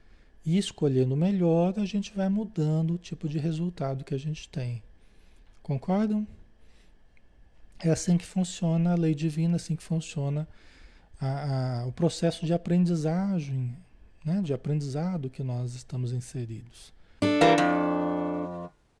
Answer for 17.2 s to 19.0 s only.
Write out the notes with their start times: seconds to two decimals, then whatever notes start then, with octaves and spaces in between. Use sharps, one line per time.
17.22 D4 A4
17.41 E3 G3 A#3
17.58 F2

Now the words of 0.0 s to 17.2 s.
E escolhendo melhor, a gente vai mudando o tipo de resultado que a gente tem. Concordam? É assim que funciona a lei divina, assim que funciona a, a, o processo de aprendizagem, né? de aprendizado que nós estamos inseridos.